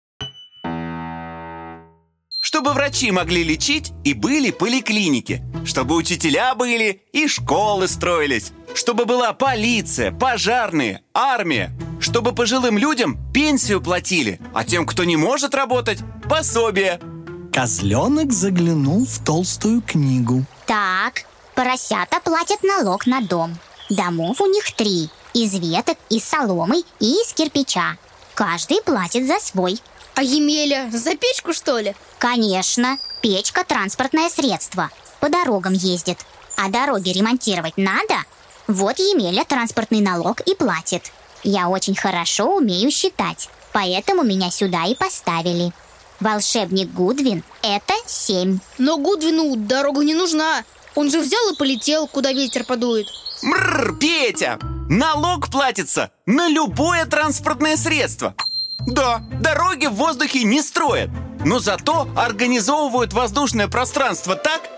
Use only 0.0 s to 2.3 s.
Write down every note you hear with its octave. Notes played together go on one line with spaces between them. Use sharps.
F#7
E2